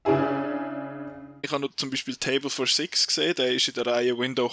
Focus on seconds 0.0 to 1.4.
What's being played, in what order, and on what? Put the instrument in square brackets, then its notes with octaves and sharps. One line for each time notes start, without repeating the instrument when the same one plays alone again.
[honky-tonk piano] C#3 D4 E4 G#4 E5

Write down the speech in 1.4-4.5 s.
Ich habe noch zum Beispiel Table for Six gesehen, der ist in der Reihe Window